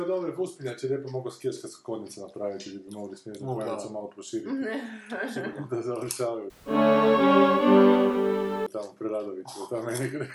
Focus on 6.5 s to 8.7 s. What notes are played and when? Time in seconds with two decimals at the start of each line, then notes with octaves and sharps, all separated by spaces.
6.69 D3 A3 C#4 C#5
7.16 G3 C#4
7.61 G3 B3 D4
8.08 G3 D4 A4